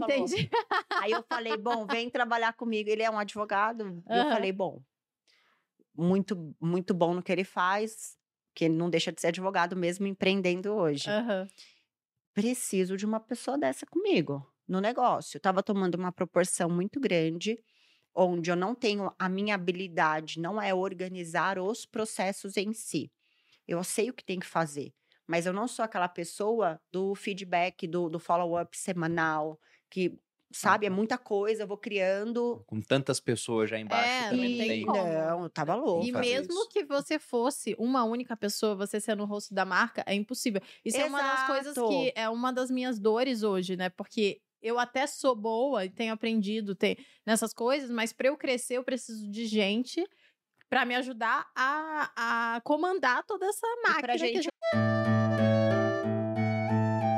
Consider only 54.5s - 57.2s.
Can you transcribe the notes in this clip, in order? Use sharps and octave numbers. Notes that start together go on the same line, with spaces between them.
E5
A2 D5
A2
D5
A2 C#5
G3 D5
A2
A2 F#5
A2 A5
A2 G5